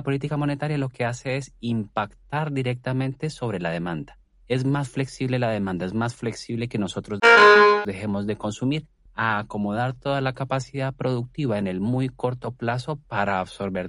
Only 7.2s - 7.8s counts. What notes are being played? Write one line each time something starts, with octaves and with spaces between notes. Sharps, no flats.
A#3
G#3
G#3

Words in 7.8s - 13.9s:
dejemos de consumir a acomodar toda la capacidad productiva en el muy corto plazo para absorber